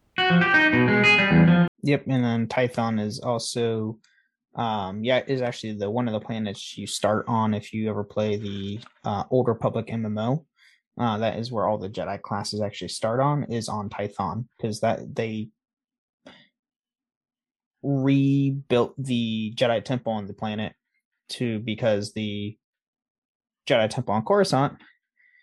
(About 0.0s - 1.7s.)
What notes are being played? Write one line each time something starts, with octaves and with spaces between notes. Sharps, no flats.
F#4
F3
G4
D#4
B2
G#3
G#4
G3
E2
F3